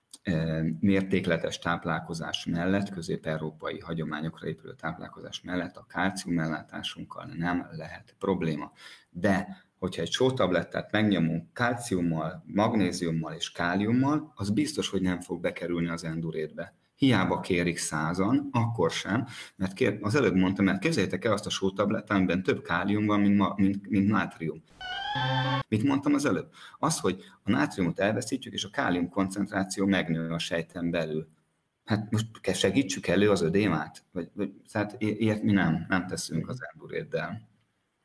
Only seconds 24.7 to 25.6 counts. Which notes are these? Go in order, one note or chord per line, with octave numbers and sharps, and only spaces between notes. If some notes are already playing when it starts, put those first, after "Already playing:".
F#5
G5
G#5
C3 G5 A5
C#4